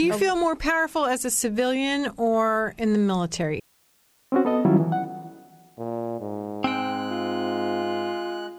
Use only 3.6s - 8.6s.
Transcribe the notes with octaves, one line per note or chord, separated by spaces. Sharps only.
C4 C#4 F#4
B3 A4 D#5
D#3 F#3 G3 C#4 E4 F4
E3
F#5
A#2
G#2
G#3 C4 G5 F#6
F4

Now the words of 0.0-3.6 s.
you a, feel more powerful as a civilian or in the military